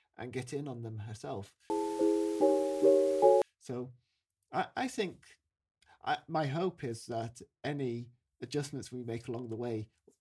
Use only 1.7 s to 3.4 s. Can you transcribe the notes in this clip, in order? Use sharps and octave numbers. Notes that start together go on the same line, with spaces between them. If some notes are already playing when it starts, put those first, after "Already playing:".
Already playing: E4 G#4 C5 A5
E4 G#4 C5
D#4 G4 A#4 C#5 G#5
D#4 G4 A#4 C#5
F#4 A4 C#5 G#5